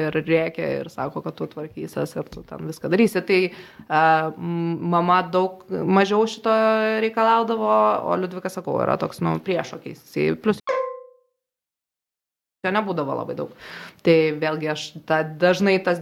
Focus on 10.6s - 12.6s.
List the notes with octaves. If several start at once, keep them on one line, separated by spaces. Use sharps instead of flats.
B4 C5 C6